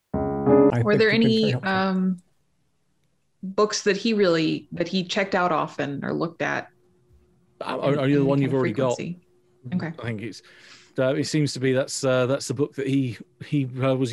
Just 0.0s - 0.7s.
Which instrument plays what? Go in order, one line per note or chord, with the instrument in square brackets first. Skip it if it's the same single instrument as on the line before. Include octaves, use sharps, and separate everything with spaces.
[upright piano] C#2
C#3 G#3 D4 G#4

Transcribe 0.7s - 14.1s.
I Were there you've been very any um, books that he really that he checked out often or looked at? Are Only the one you've already got. Okay. I think it's. Uh, it seems to be that's uh, that's the book that he he uh, was